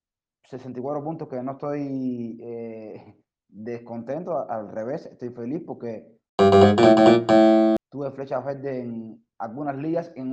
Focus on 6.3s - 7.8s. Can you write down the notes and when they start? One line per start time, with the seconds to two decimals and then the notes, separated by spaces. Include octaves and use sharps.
6.39 G2
6.52 G2
6.62 G#2
6.78 A#2
6.83 A2
6.97 A2
7.06 A#2
7.29 A2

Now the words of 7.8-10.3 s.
tuve flechas verdes en algunas ligas, en